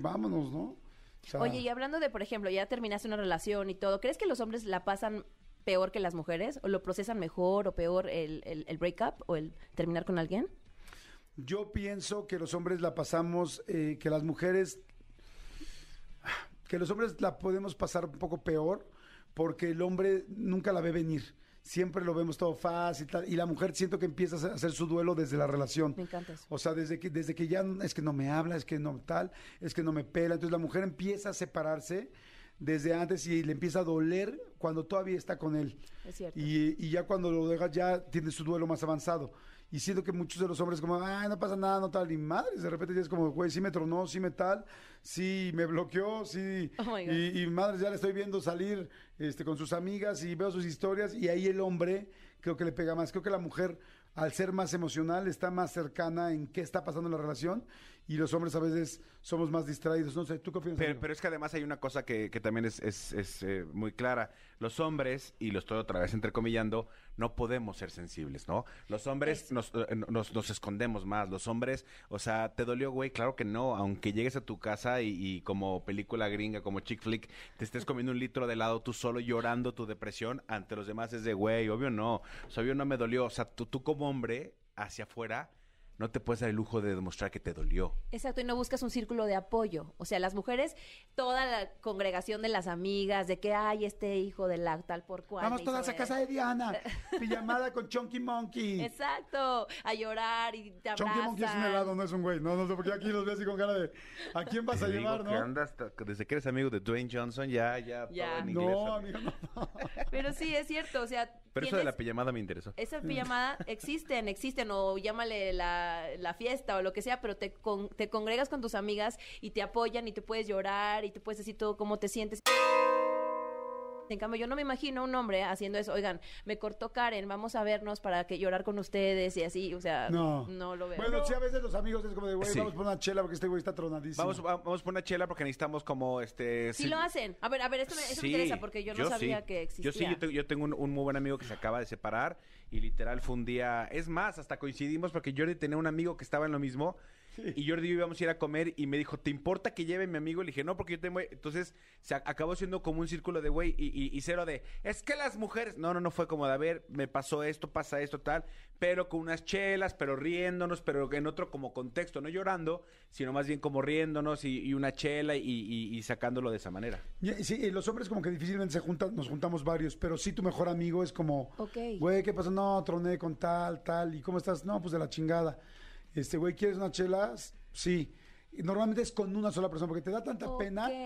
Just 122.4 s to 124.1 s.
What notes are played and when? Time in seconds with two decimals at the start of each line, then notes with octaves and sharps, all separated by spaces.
122.46 B3 D#4 C5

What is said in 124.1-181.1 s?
En cambio, yo no me imagino un hombre haciendo eso. Oigan, me cortó Karen, vamos a vernos para que llorar con ustedes y así, o sea, No. no, lo veo. Bueno, sí, a veces los amigos es como de, güey, Sí. vamos por una chela porque este güey está tronadísimo. Vamos, va- vamos por una chela porque necesitamos como este... Sí lo hacen. A ver, a ver, esto me, eso me Sí, interesa porque yo no sabía sí. que existía. Yo sí, yo, te- yo tengo un, un muy buen amigo que se acaba de separar y literal fue un día... Es más, hasta coincidimos porque Jordi tenía un amigo que estaba en lo mismo y Jordi y yo íbamos a ir a comer y me dijo, ¿te importa que lleve mi amigo? Le dije, no, porque yo tengo... Entonces se a- acabó siendo como un círculo de güey y, y- y cero de, es que las mujeres... No, no, no fue como de, a ver, me pasó esto, pasa esto, tal, pero con unas chelas, pero riéndonos, pero en otro como contexto, no llorando, sino más bien como riéndonos y, y una chela y, y- y sacándolo de esa manera. Y- Sí, y los hombres como que difícilmente se juntan, nos juntamos varios, pero sí tu mejor amigo es como, güey, ¿qué pasó? No, troné con tal, tal, ¿y cómo estás? No, pues de la chingada. Este, güey, ¿quieres unas chelas? Sí. Y normalmente es con una sola persona, porque te da tanta Ok, pena